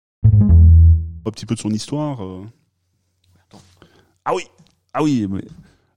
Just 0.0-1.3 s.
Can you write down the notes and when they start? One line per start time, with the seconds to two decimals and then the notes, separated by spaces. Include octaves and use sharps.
0.24 A2
0.33 G#2
0.41 G#3
0.49 E2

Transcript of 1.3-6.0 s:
un petit peu de son histoire Attends. Ah oui, ah oui, mais